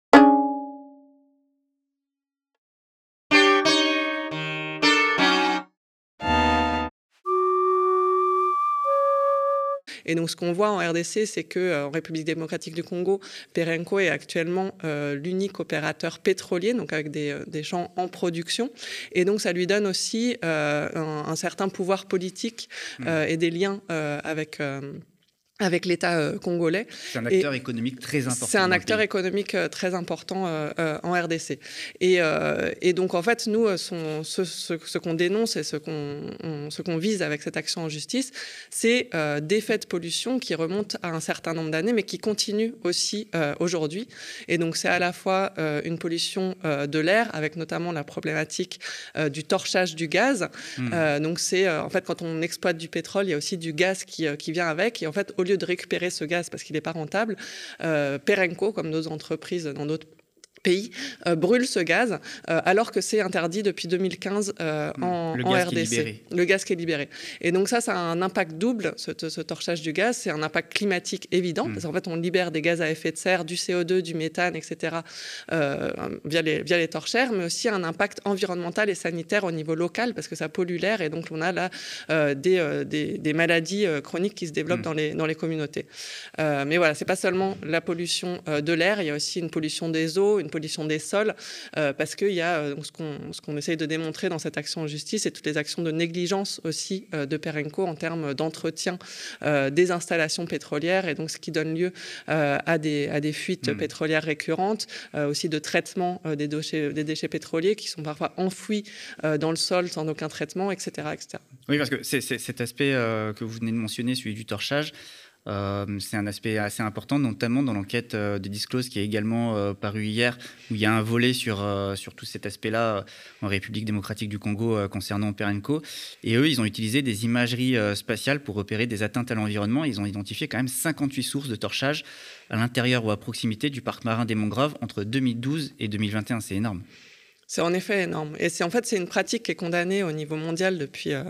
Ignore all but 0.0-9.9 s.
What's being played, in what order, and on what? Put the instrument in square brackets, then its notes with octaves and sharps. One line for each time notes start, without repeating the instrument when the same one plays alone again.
[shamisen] C#4 D4 G#4
[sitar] D4 G4 C#5
D#4 C#5
D#3
D4 A4 A#4
F#3 C#4 D#4
[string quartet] D#2 B3 D#4 F5 A5
[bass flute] F#4 [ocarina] D6
[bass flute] C#5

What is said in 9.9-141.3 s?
Et donc ce qu'on voit en RDC, c'est que euh, en République démocratique du Congo, Perenco est actuellement euh, l'unique opérateur pétrolier, donc avec des, euh, des, champs en production. Et donc ça lui donne aussi un, un, certain pouvoir politique mmh. et des liens avec avec l'État euh, congolais. C'est un acteur économique très important. C'est un acteur économique euh, très important euh, en RDC. Et, et, donc, en fait, nous, son, ce, ce, qu'on dénonce et ce qu'on qu'on vise avec cette action en justice, c'est des faits de pollution qui remontent à un certain nombre d'années, mais qui continuent aussi aujourd'hui. Et donc, c'est à la fois une pollution de l'air, avec notamment la problématique du torchage du gaz. Mmh. donc, c'est en fait, quand on exploite du pétrole, il y a aussi du gaz qui, qui vient avec. Et en fait, au lieu de récupérer ce gaz parce qu'il n'est pas rentable, euh, Perenco, comme nos entreprises dans d'autres pays euh, brûle ce gaz euh, alors que c'est interdit depuis 2015 euh, hmm. en, RDC. Le gaz qui est libéré. Et donc ça, ça a un impact double, ce, torchage du gaz. C'est un impact climatique évident, hmm. parce qu'en fait, on libère des gaz à effet de serre, du CO2, du méthane, etc., via, les, via les torchères, mais aussi un impact environnemental et sanitaire au niveau local, parce que ça pollue l'air, et donc on a là des, des, des, maladies chroniques qui se développent hmm. dans, les, dans les communautés. mais voilà, c'est pas seulement la pollution de l'air, il y a aussi une pollution des eaux, une pollution des sols, euh, parce qu'il y a euh, ce qu'on ce qu'on essaye de démontrer dans cette action en justice et toutes les actions de négligence aussi euh, de Perenco en termes d'entretien des installations pétrolières et donc ce qui donne lieu à, des, à des fuites mmh. pétrolières récurrentes, aussi de traitement des, déchets, des déchets pétroliers qui sont parfois enfouis dans le sol sans aucun traitement, etc. etc. Oui, parce que c'est cet aspect que vous venez de mentionner, celui du torchage, euh, c'est un aspect assez important, notamment dans l'enquête euh, de Disclose qui est également euh, paru hier, où il y a un volet sur, sur tout cet aspect-là en République démocratique du Congo concernant Perenco. Et eux, ils ont utilisé des imageries spatiales pour repérer des atteintes à l'environnement. Ils ont identifié quand même 58 sources de torchage à l'intérieur ou à proximité du parc marin des Mangroves entre 2012 et 2021. C'est énorme. C'est en effet énorme. Et c'est en fait c'est une pratique qui est condamnée au niveau mondial depuis euh,